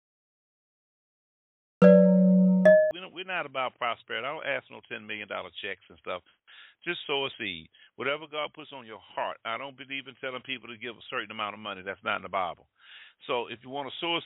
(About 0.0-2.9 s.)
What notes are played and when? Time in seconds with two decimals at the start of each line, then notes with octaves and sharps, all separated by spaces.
1.82 F#3 B4 D5
2.65 D#5